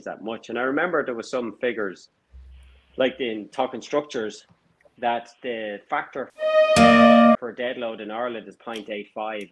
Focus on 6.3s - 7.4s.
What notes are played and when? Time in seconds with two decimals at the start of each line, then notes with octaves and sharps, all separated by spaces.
6.43 D#5
6.76 A#3 D5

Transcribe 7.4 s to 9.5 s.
for dead load in Ireland is 0.85